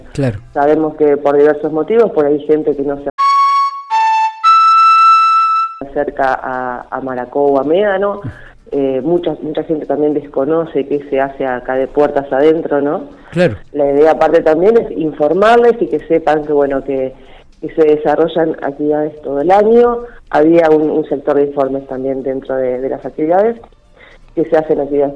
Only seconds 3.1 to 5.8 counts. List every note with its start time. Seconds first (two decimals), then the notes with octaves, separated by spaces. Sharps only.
3.19 C#6
3.91 A5
4.44 E6